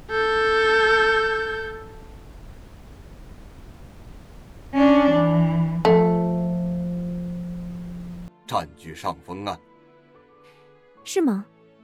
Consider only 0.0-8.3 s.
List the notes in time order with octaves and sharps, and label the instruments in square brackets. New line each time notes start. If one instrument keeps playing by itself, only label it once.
[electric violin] A4 G6
[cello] C#4 D4
E3
[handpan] F3 [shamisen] A3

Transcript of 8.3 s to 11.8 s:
占据上风啊。是吗？